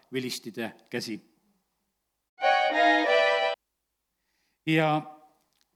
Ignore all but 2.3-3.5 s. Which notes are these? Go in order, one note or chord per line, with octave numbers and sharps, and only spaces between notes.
C#5 D#5 F#5 G5
D#4 B4 F5 G#5 A#6
B4 D5 E5 G5 B5